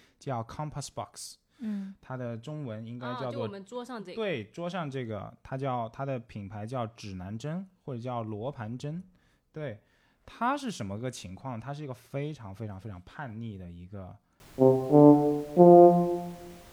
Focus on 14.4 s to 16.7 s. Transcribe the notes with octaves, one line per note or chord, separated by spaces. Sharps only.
C3
D3
F3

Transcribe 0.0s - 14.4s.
叫 Compass Box，嗯它的中文应该啊，叫做、就我们桌上这个，对桌上这个，它叫它的品牌叫指南针或者叫罗盘针。对，它是什么个情况？它是一个非常非常非常叛逆的一个